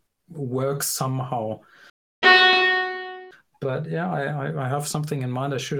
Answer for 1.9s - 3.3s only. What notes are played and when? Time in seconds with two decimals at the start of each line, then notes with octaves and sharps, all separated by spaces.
2.23 F#4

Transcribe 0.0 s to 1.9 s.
works somehow.